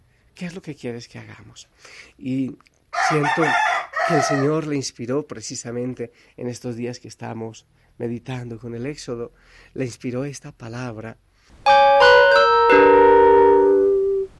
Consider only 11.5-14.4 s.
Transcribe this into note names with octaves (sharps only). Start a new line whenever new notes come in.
C#5 G#5 D6 G6
B4 A#5 C6 F#6
A#4 E6 G6
D4 G4 B4